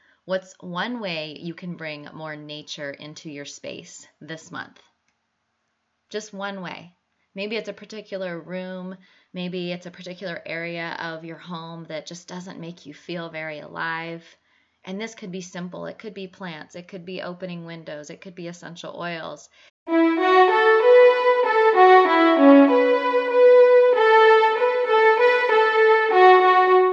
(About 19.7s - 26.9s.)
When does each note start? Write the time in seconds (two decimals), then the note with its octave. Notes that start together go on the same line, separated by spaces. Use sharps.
19.90 E4
20.22 F#4
20.52 A4
20.84 B4
21.47 A4
21.77 F#4
22.09 E4
22.40 C#4
22.71 B4
23.34 B4
23.96 A4
24.58 B4
24.89 A4
25.20 B4
25.52 A4
26.14 F#4
26.45 F#4